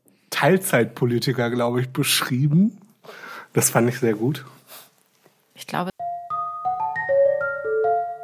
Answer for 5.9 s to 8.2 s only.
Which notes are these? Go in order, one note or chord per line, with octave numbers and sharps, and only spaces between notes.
F5
D#6
F#5
A5
A#6
C#5
D5
F6
A4
F5